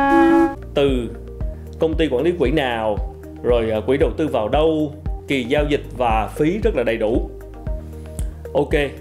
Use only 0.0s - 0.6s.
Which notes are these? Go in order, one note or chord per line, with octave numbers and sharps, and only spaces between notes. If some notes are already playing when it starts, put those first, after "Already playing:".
Already playing: C#4
E4